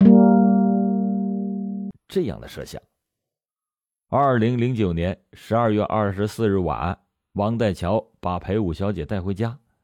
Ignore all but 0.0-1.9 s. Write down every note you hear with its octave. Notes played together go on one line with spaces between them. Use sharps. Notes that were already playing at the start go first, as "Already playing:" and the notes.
G3 A#3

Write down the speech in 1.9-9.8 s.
这样的设想：二零零九年十二月二十四日晚，王代桥把陪舞小姐带回家，